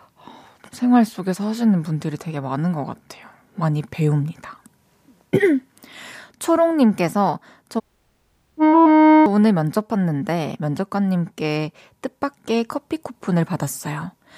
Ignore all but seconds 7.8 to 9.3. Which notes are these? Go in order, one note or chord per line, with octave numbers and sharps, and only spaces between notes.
D#4
E4
D#4